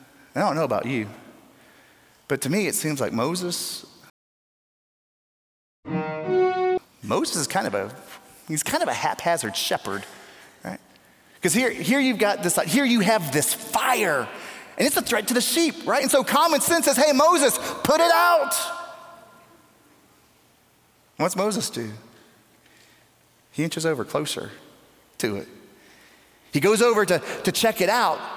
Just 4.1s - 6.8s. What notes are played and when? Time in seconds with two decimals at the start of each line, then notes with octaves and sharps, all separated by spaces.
5.87 D#3
6.30 F#4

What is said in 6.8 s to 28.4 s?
Moses is kind of a, he's kind of a haphazard shepherd right? because here, here you've got this, here you have this fire, and it's a threat to the sheep, right? And so common sense says, hey, Moses, put it out. What's Moses do? He inches over closer to it. He goes over to, to check it out,